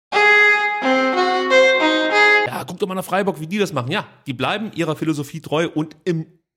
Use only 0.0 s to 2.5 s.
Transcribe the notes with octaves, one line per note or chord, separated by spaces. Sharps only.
G#4
C4
F#4
C5
D#4
G#4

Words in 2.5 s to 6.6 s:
Ja, guck doch mal nach Freiburg, wie die das machen. Ja, die bleiben ihrer Philosophie treu und im